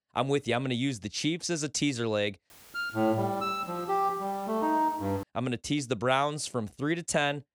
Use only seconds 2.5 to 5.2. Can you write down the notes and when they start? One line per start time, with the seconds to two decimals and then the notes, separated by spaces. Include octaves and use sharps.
2.75 F6
2.94 A2
3.17 G3
3.41 E6
3.67 F3
3.88 G4
4.20 G3
4.47 A3
4.62 D#4
5.00 G2